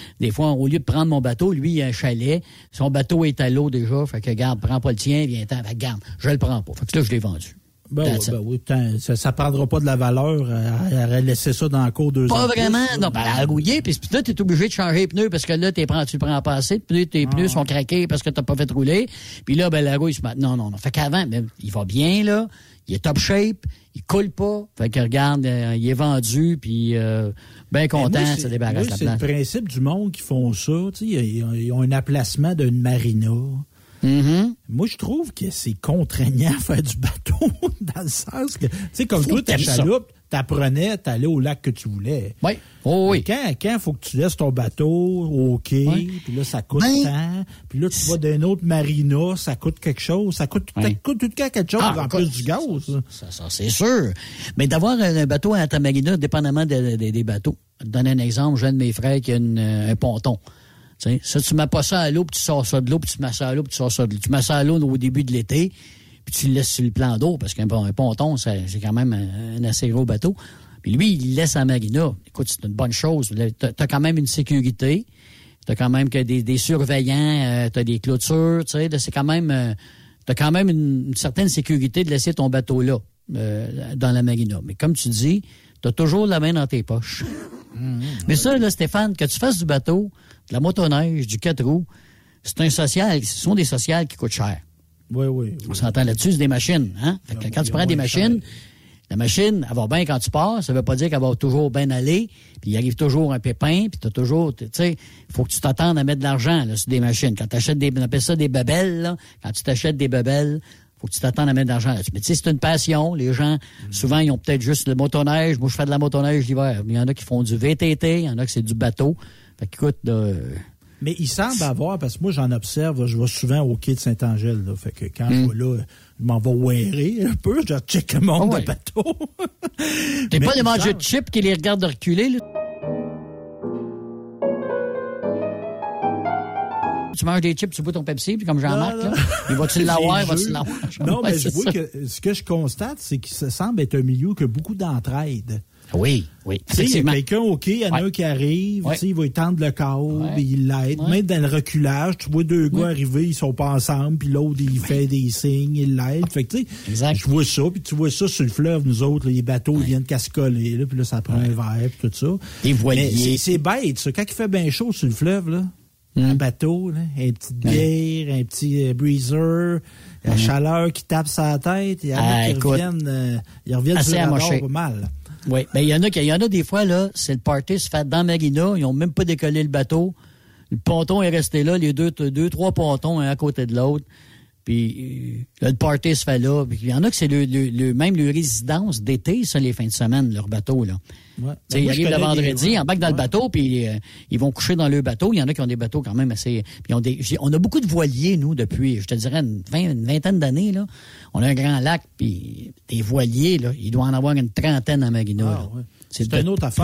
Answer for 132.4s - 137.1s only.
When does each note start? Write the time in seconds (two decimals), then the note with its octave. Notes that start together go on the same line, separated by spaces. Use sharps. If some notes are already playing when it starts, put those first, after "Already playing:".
Already playing: D#2 G#3 D#5
132.55 D#5
132.82 D#2 D#3 G#3 B3 D5
133.62 A#2 F3 G#3 B3
134.42 A#2 F3 G#3 B3 C#5
134.62 C5
134.69 B4
134.95 C5
135.23 G#2 E3 G#3 B3 D5
135.42 D#5
135.62 E5
135.82 G#5
136.02 G#2 E3 G#3 B3 G5
136.25 F5
136.29 F#5
136.56 G5
136.71 A5
136.82 F2 C3 E3 G#5